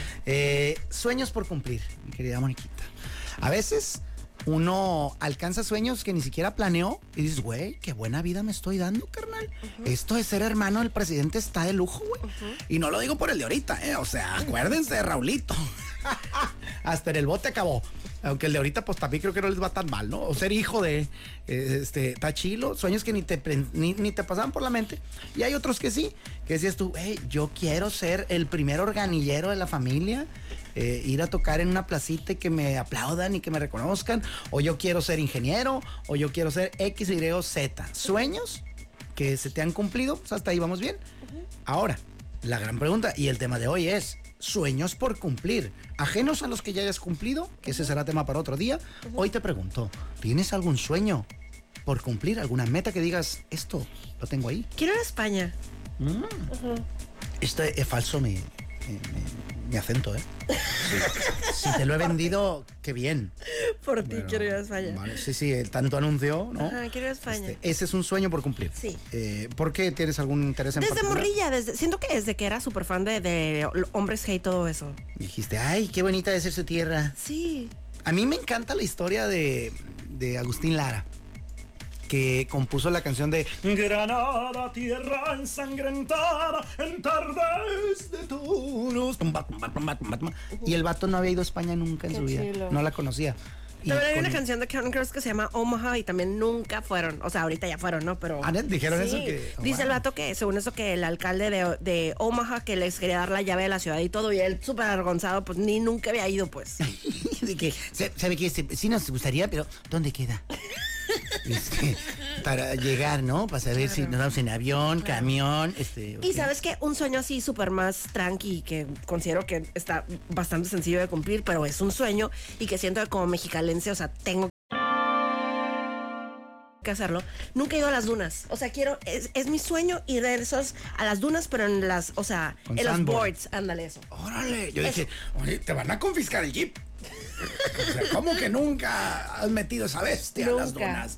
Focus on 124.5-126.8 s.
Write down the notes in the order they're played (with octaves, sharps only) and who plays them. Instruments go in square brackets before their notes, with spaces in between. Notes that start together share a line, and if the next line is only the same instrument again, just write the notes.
[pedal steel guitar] A#3 D5 [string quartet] C4 D4